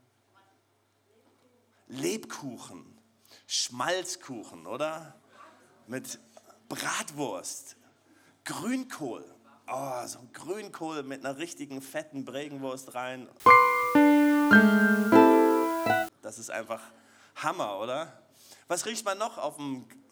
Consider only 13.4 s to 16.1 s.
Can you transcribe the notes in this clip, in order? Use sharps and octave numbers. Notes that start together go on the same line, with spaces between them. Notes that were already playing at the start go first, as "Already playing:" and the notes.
B4 C6 D6 C7
D4
G#3 A3 F6 G6
C4 E4 G4 A4
E5 F#5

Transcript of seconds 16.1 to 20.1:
Das ist einfach Hammer, oder? Was riecht man noch auf dem